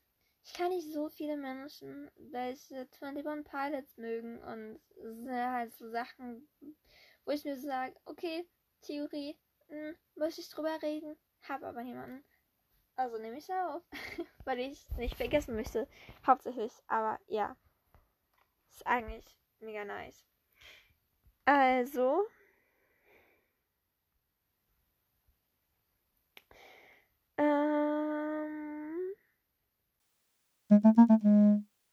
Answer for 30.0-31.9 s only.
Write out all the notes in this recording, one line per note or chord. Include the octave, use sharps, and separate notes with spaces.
G#3
A3
A#3
A3
G#3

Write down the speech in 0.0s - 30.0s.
ich kann nicht so viele Menschen, welche 21 Pilots mögen und es sind halt so Sachen, wo ich mir so sage, okay, Theorie, hm, muss ich drüber reden, hab aber niemanden. Also nehme ich es auf, weil ich es nicht vergessen möchte. Hauptsächlich, aber ja. Ist eigentlich mega nice. Also. Ähm,